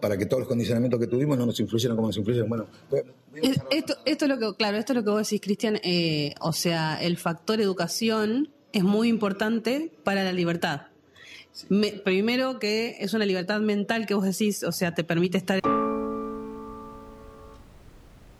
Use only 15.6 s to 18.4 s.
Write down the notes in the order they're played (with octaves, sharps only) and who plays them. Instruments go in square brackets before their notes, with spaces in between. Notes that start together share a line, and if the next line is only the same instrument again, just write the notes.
[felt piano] A3 C#4 D6